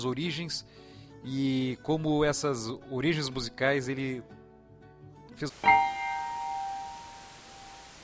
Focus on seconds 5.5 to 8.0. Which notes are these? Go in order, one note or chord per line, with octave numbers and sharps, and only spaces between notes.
G5 A#5 C7